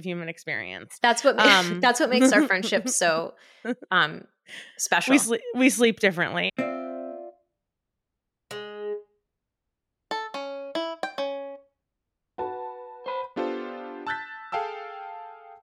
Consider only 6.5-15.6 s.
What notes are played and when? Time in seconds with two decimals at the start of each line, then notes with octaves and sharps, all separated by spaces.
6.59 C4 F4 D5 E5
8.51 G#3
10.11 A4
10.34 C#4
10.75 E4
11.03 G5
11.18 C#4
12.38 F#4 B4 A5
13.06 C5 B5
13.36 B3 D4 F4 G4 A4 C5
14.07 A5 E6 F#6 G6 A6 B6
14.52 G#4 A4 F5 G5 A5 E6